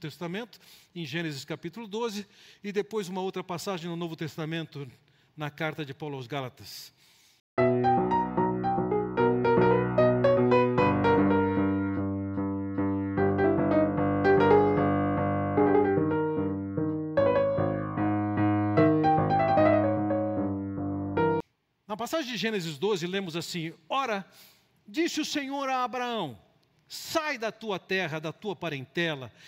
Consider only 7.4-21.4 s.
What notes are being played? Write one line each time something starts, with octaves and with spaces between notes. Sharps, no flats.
B2 E5
G5
B1
A#5
B1 A#5
G5
B1
G#4
B2 A#4
A#4
B1 A#4
B4
B2 D#5
C#5
B2
B4
G1 B4
A#4
G2
A#4
G2
G2
G2
G2
G1 G4
G4
E4
G1 E4
D#4
G1
G4
G1 A#4
G#4
G1
G1
G2 G#4
G4
G#4
G4
D#3
A#4
G2
D#3
G#1 C#5
B4
C#5
G#1
G#2
G#2
D#3 E5
G5
G#1
G5
E5
G5
G#2 D#5
E5
D#5
C#5
G#2
C#5
G2
G1
E3 A#4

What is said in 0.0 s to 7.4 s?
Testamento, em Gênesis capítulo 12, e depois uma outra passagem no Novo Testamento, na carta de Paulo aos Gálatas.